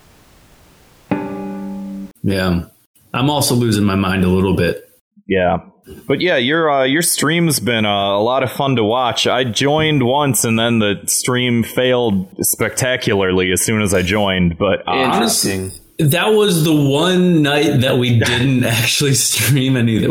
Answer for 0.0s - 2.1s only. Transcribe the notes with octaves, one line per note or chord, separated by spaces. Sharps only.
G3 D4 C#5 D5 G#5